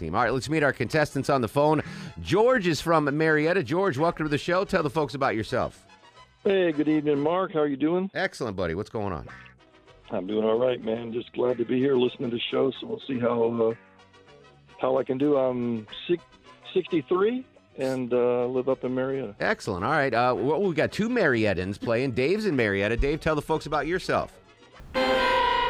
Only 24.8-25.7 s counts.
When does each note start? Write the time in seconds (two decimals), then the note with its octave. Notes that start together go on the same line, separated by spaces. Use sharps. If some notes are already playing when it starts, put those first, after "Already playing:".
24.95 B2 C4 C5
25.14 A#4 B4